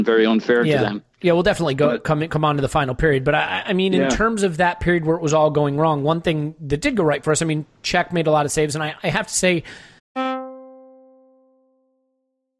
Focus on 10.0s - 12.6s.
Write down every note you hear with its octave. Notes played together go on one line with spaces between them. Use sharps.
C4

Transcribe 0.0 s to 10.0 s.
very unfair yeah. to them. Yeah, we'll definitely go but, come come on to the final period. But I, I mean, in yeah. terms of that period where it was all going wrong, one thing that did go right for us. I mean, Cech made a lot of saves, and I, I have to say.